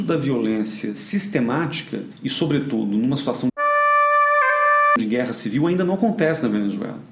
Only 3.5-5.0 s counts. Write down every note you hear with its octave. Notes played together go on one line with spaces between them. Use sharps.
D5
C5
D5